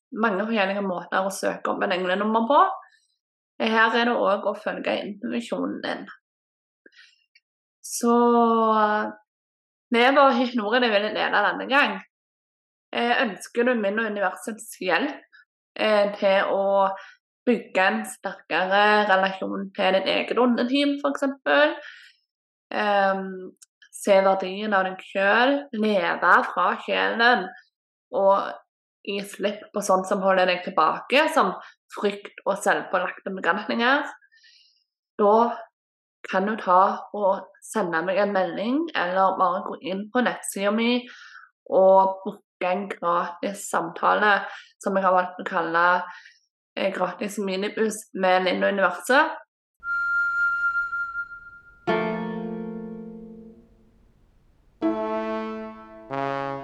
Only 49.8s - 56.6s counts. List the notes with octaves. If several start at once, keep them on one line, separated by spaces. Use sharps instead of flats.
F6
F3 A3 A#3
A3 E4
C#3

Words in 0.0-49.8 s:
mange forskjellige måter å søke opp en englenummer på. Her er det òg å følge intuisjonen din. Så det var ikke noe jeg ville lede denne gang. Eh, ønsker du min og universets hjelp eh, til å bygge en sterkere relasjon til din eget underteam, f.eks.? Um, se verdien av deg sjøl, leve fra sjelen og gi slipp på sånt som holder deg tilbake, som frykt og selvpålagte begrensninger. Da kan du ta og sende meg en melding, eller bare gå inn på nettsida mi og en gratis samtale som jeg har valgt å kalle gratis minibuss med Linn og universet.